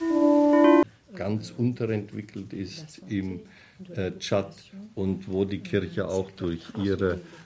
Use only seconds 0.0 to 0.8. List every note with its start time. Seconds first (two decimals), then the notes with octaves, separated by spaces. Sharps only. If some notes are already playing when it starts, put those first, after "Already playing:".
Already playing: E4
0.12 D4
0.53 E4
0.64 F4